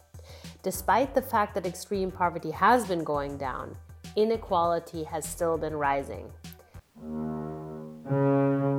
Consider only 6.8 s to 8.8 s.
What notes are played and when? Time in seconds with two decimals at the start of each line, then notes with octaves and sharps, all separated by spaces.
6.99 D#2
8.07 C#3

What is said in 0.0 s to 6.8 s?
Despite the fact that extreme poverty has been going down, inequality has still been rising.